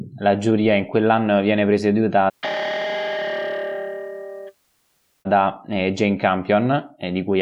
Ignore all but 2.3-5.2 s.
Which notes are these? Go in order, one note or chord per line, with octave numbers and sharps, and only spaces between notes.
G4 D5 D#5 G5 G#5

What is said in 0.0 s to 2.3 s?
la giuria in quell'anno viene presieduta